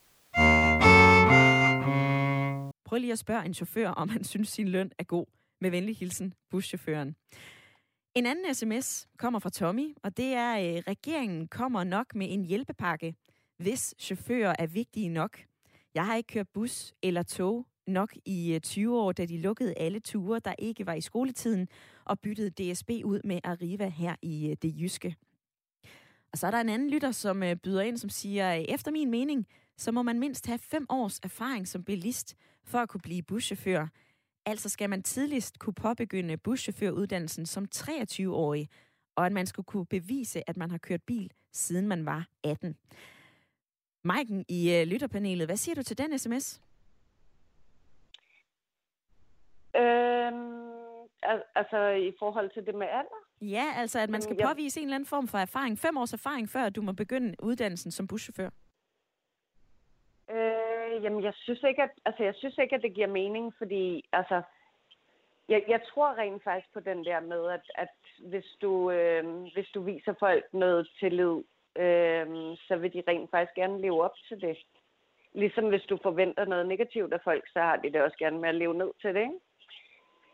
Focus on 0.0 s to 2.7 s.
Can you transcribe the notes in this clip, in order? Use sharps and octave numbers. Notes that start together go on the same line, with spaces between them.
D#2 F5
F#2 A4
C3 F5
C#3